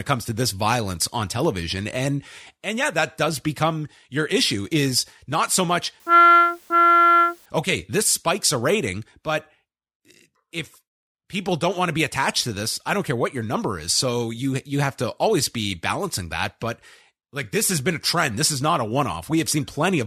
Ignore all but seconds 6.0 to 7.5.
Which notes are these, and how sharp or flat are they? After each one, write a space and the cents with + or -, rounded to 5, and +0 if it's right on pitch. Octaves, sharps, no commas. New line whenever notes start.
F4 -30
F4 -35